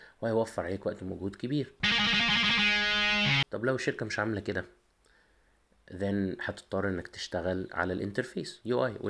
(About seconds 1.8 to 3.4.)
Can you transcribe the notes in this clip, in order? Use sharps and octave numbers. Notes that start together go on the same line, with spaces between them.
G#3
A#3
G#3
A#3
G#3
A#3
G#3
A#3
G#3
A#3
G#3
C#3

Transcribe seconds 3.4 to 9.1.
طب لو الشركة مش عاملة كده then هتضطر إنك تشتغل على ال interface UI